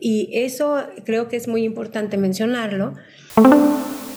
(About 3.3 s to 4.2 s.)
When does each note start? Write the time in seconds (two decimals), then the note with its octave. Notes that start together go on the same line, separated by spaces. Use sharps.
3.37 A3
3.45 C4
3.52 D4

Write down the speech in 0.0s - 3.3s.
y eso creo que es muy importante mencionarlo,